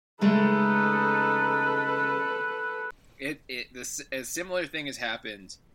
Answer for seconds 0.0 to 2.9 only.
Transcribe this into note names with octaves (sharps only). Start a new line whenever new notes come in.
C#3 G#3 A3 D#4 A4 B4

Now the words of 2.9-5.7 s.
It it this a similar thing has happened